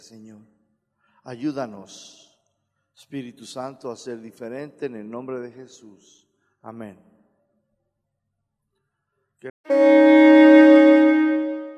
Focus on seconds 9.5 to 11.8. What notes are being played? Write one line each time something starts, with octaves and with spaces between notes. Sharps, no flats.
C#4 D#4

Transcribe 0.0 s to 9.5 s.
Señor. Ayúdanos Espíritu Santo, a ser diferente en el nombre de Jesús. Amén. ¿Qué